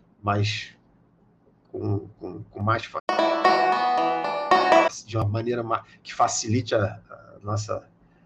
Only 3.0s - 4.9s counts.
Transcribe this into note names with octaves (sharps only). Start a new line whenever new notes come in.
F#4
D4 E4
E3 F#4
B3
E3
D4
C#4 F#4
E4